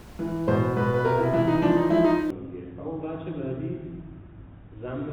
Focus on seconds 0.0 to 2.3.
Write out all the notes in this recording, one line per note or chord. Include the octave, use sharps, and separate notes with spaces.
E3
B2 C5
B2 B4
B4
C3 A#4
E4
E3 E4
D#4
F3 D4
D#4
F3 E4
D#4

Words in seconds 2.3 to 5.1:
می‌گیره. اما بچه بعدی زم